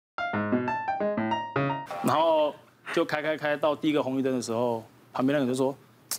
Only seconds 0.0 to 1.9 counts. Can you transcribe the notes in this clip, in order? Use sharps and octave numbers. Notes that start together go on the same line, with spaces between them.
F5
G#2
B2
A5
G5
G#3
A2
A#5
C#3
A#5